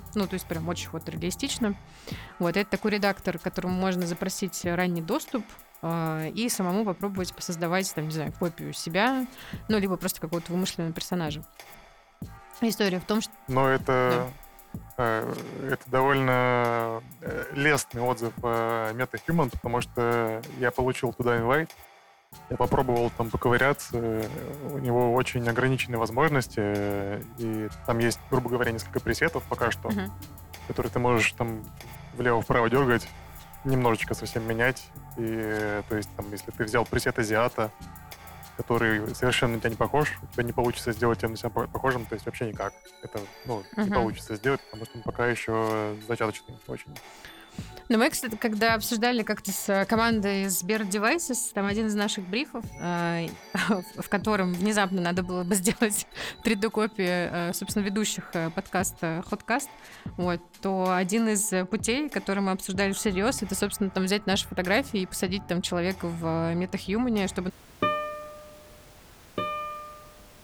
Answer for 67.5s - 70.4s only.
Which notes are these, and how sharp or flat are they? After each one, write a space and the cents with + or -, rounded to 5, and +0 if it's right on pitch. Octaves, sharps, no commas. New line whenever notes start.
D5 +40
D5 +40